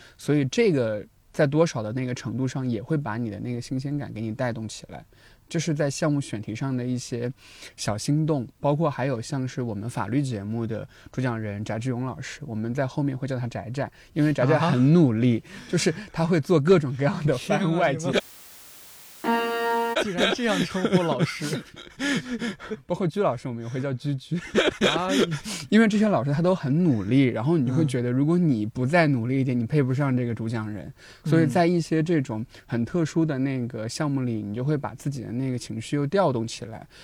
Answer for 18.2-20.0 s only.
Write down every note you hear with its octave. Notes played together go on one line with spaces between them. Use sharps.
A#3 A#5